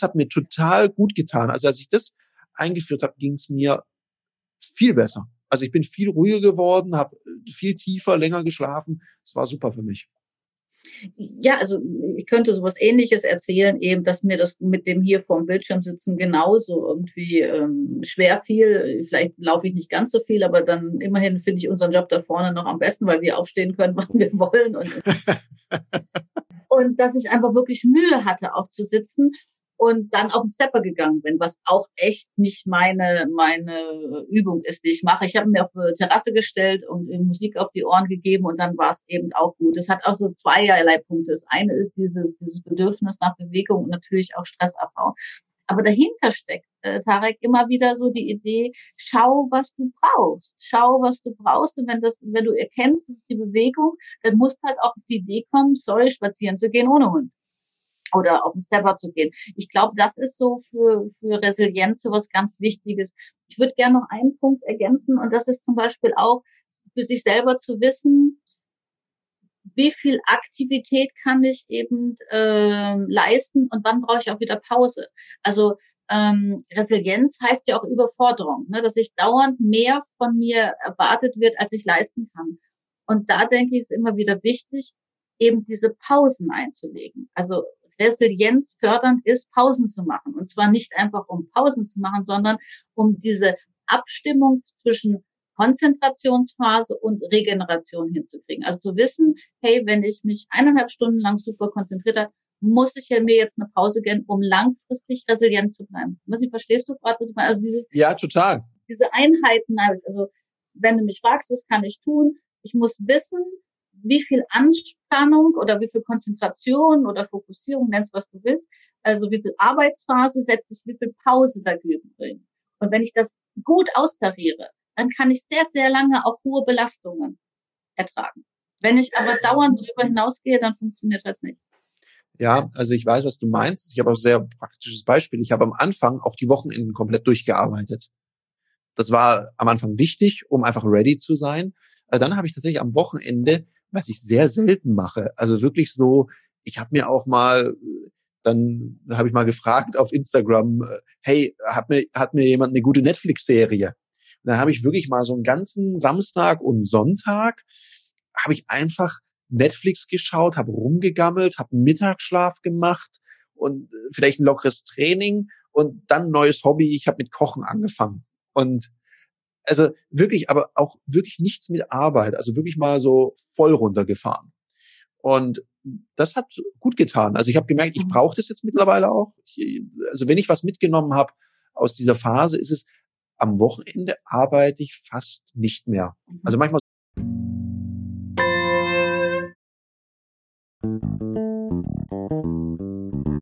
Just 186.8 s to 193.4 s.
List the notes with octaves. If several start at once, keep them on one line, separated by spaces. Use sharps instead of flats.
F#2 A#2
F3 C5 B5 A6
A2
G#1
A2
A3
F2
D1
G2
D#3
E2
G2
C#2
D2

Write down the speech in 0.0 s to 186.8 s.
hat mir total gut getan. Also als ich das eingeführt habe, ging es mir viel besser. Also ich bin viel ruhiger geworden, habe viel tiefer, länger geschlafen. Es war super für mich. Ja, also ich könnte sowas ähnliches erzählen, eben, dass mir das mit dem hier vorm Bildschirm sitzen genauso irgendwie ähm, schwer fiel. Vielleicht laufe ich nicht ganz so viel, aber dann immerhin finde ich unseren Job da vorne noch am besten, weil wir aufstehen können, wann wir wollen. Und, und dass ich einfach wirklich Mühe hatte, auch zu sitzen und dann auf den Stepper gegangen bin, was auch echt nicht meine meine Übung ist, die ich mache. Ich habe mir auf die Terrasse gestellt und Musik auf die Ohren gegeben und dann war es eben auch gut. Es hat auch so zweierlei Punkte. Das eine ist dieses dieses Bedürfnis nach Bewegung und natürlich auch Stressabbau. Aber dahinter steckt, äh, Tarek, immer wieder so die Idee, schau, was du brauchst. Schau, was du brauchst. Und wenn das, wenn du erkennst, das ist die Bewegung, dann musst halt auch die Idee kommen, sorry, spazieren zu gehen ohne Hund oder auf den Stepper zu gehen. Ich glaube, das ist so für, für Resilienz so was ganz Wichtiges. Ich würde gerne noch einen Punkt ergänzen und das ist zum Beispiel auch für sich selber zu wissen, wie viel Aktivität kann ich eben äh, leisten und wann brauche ich auch wieder Pause. Also ähm, Resilienz heißt ja auch Überforderung, ne, dass ich dauernd mehr von mir erwartet wird, als ich leisten kann. Und da denke ich, ist immer wieder wichtig, eben diese Pausen einzulegen. Also Resilienz fördernd ist, Pausen zu machen. Und zwar nicht einfach, um Pausen zu machen, sondern um diese Abstimmung zwischen Konzentrationsphase und Regeneration hinzukriegen. Also zu wissen, hey, wenn ich mich eineinhalb Stunden lang super konzentriert habe, muss ich ja mir jetzt eine Pause gönnen, um langfristig resilient zu bleiben. Was ich verstehst du gerade, was ich meine? Also dieses ja total diese Einheiten. Also wenn du mich fragst, was kann ich tun, ich muss wissen, wie viel Anspannung oder wie viel Konzentration oder Fokussierung nennst, was du willst. Also wie viel Arbeitsphase setze ich, wie viel Pause dagegen bringen. Und wenn ich das gut austariere, dann kann ich sehr, sehr lange auch hohe Belastungen ertragen. Wenn ich aber dauernd darüber hinausgehe, dann funktioniert das nicht. Ja, also ich weiß, was du meinst. Ich habe auch sehr praktisches Beispiel. Ich habe am Anfang auch die Wochenenden komplett durchgearbeitet. Das war am Anfang wichtig, um einfach ready zu sein. Aber dann habe ich tatsächlich am Wochenende, was ich sehr selten mache, also wirklich so, ich habe mir auch mal dann habe ich mal gefragt auf Instagram, hey, hat mir, hat mir jemand eine gute Netflix-Serie? dann habe ich wirklich mal so einen ganzen Samstag und Sonntag habe ich einfach Netflix geschaut, habe rumgegammelt, habe Mittagsschlaf gemacht und vielleicht ein lockeres Training und dann neues Hobby. Ich habe mit Kochen angefangen. Und also wirklich, aber auch wirklich nichts mit Arbeit, also wirklich mal so voll runtergefahren. Und das hat gut getan. Also ich habe gemerkt, ich mhm. brauche das jetzt mittlerweile auch. Ich, also wenn ich was mitgenommen habe aus dieser Phase, ist es, am Wochenende arbeite ich fast nicht mehr. Mhm. Also manchmal